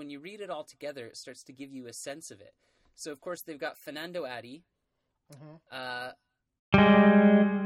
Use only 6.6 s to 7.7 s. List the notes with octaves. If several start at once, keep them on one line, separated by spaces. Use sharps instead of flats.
G3 G#3